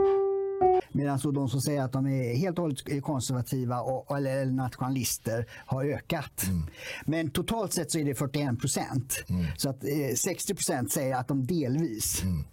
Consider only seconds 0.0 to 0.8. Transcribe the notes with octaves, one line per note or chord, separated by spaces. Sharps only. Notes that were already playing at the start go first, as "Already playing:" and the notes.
Already playing: G4
F#4